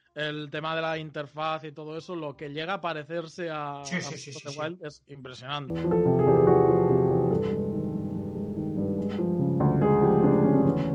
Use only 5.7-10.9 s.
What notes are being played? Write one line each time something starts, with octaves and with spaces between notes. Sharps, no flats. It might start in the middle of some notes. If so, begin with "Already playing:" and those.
Already playing: E2
F3
A4
C3
G#4
E2 G4
G#4
E2 F#4
F3
C3 G4
E2
G2 A4
G#3
D#3
G2
G2
G#3
D#3
G2
G#3
F3
C#3
D2
G#3 G#4
F3 G4
C#3 D4
D2 C#4
D4
E2 C#4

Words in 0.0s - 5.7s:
El tema de la interfaz y todo eso, lo que llega a parecerse a, Sí, a sí, sí, Breath of the. Wild es impresionante.